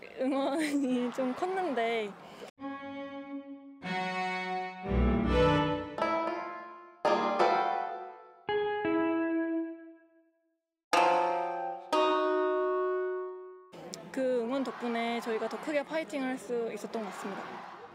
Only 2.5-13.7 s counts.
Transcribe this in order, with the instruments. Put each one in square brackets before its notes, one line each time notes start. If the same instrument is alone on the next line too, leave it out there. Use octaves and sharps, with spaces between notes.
[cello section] C#4
[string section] F#3 F#4
B1 A#2 E3 G3
F#2 D#3 D4 A4 B4
[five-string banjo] A3 E4
F4
G3 A#3 D#4 F4 G#4
F#4 A4 B4 F5 G5
[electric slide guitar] G#4
E4
[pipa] F3 F#3 [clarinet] G5
[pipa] D#4 [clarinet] F#4